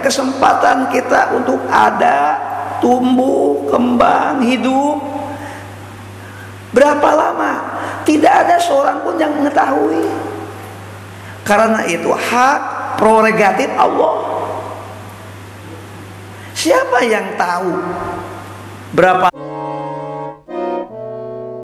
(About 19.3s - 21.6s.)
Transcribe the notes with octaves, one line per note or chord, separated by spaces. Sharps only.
D3 C#4 D#4 C5 C#5
F#3 B3 D#4 F4 C5 D#5
B2 A3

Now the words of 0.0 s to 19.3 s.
kesempatan kita untuk ada, tumbuh, kembang, hidup. Berapa lama? Tidak ada seorang pun yang mengetahui. Karena itu hak prerogatif Allah. Siapa yang tahu Berapa